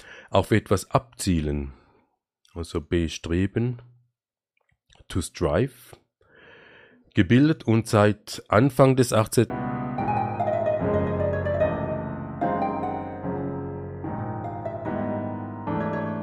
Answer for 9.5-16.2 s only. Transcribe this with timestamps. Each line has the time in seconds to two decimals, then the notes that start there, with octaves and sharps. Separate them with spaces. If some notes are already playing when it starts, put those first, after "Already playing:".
Already playing: C#2 B2 G3 B3 E4
9.98 A#1 G#2 D#3 G5
10.08 G#5
10.16 G5
10.39 F5
10.47 D#5
10.53 E5
10.66 D#5
10.80 F#1 F2 C#3 F3 G#3
10.94 D#5
11.07 D#5
11.20 D5
11.33 C#5
11.45 D5
11.54 E5
11.60 C#2 C3 E3 A3 D#5
12.41 F#2 D#3 G#3 C4 D#4 F5
12.62 G5
12.83 F#5
13.23 F#1 F#2 C#3 F3
14.04 A#1 G#2 D#3
14.44 F5
14.65 E5
14.85 G#2 D#3 G3 B3 E4 D#5
15.67 G#2 E3 A3 D4
15.80 C#5
15.93 C#5